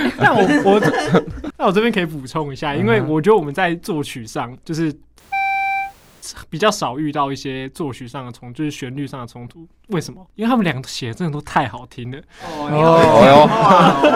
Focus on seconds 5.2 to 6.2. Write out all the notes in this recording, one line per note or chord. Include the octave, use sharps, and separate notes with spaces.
G5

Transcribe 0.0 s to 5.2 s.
那我我那我这边可以补充一下，因为我觉得我们在作曲上就是